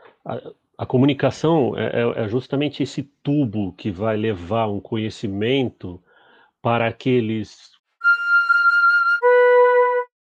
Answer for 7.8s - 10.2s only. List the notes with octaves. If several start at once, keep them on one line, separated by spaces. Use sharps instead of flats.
F6
B4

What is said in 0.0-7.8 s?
a, a, comunicação é, é, é justamente esse tubo que vai levar um conhecimento para aqueles